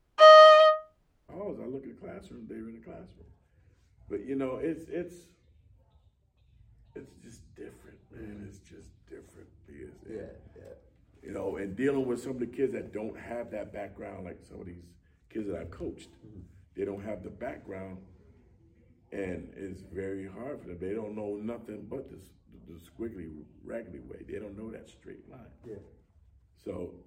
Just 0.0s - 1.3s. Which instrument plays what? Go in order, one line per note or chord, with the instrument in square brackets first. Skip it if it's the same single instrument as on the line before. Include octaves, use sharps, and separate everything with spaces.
[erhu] D#5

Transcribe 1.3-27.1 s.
halls, I look at the classroom, they're in the classroom. But you know, it's it's it's just different, man. It's just different. It's- Yeah, yeah. you know, and dealing with some of the kids that don't have that background, like some of these kids that I've coached, mm-hmm. they don't have the background, and it's very hard for them. They don't know nothing but this the squiggly, raggedy way. They don't know that straight line. Yeah. So